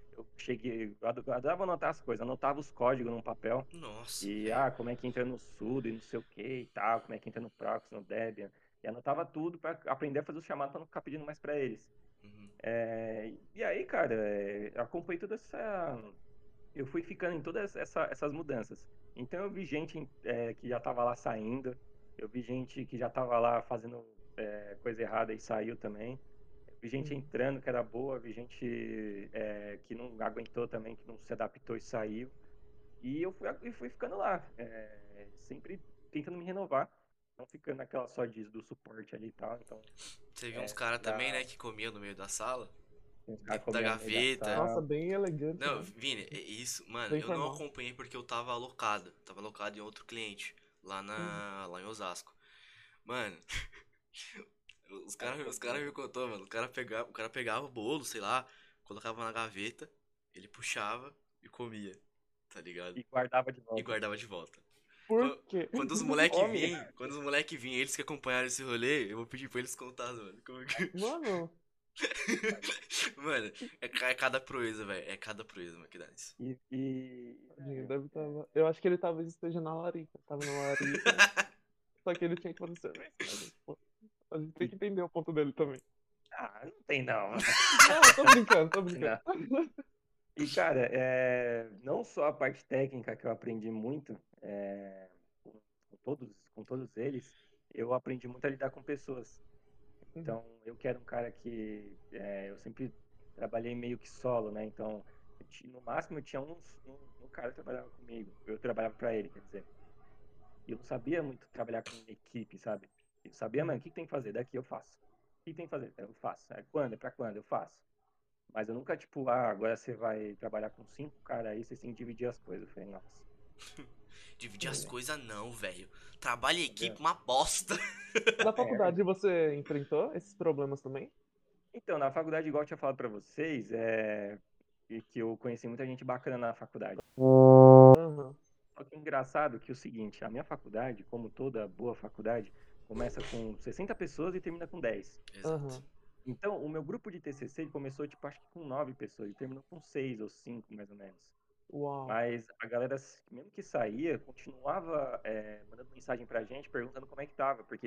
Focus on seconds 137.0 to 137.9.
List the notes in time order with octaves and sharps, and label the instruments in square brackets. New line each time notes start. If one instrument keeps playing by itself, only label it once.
[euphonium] C3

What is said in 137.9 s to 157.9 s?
Aham. Só que é engraçado que é o seguinte, a minha faculdade, como toda boa faculdade, começa com 60 pessoas e termina com 10. Exato. Aham. Então, o meu grupo de TCC ele começou, tipo, acho que com 9 pessoas, e terminou com 6 ou 5, mais ou menos. Uau. Mas a galera, mesmo que saía, continuava é, mandando mensagem pra gente, perguntando como é que tava, porque